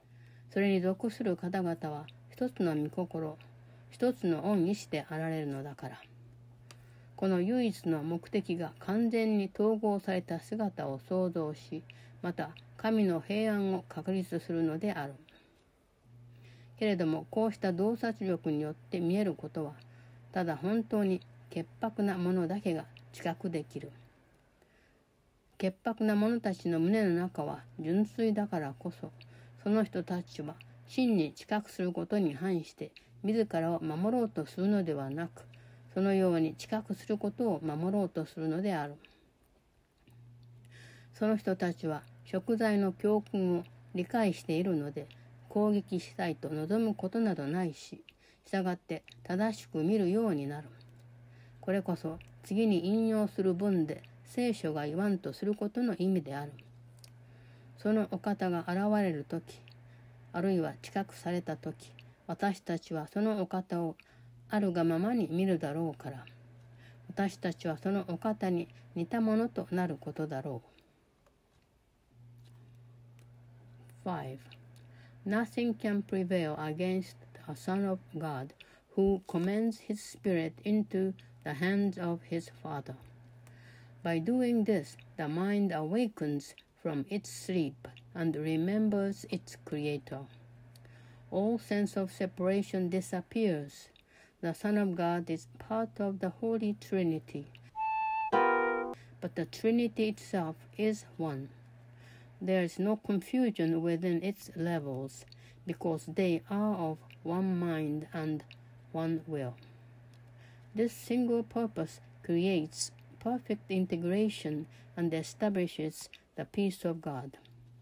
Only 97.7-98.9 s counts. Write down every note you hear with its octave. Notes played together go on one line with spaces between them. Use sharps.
A5
B3 F4 G4 A#4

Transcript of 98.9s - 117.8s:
but the Trinity itself is one. There is no confusion within its levels, because they are of one mind and one will. This single purpose creates perfect integration and establishes the peace of God.